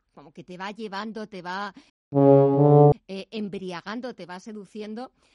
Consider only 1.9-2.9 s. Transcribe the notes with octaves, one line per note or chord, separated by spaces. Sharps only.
C#3
D3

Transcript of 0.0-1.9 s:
como que te va llevando, te va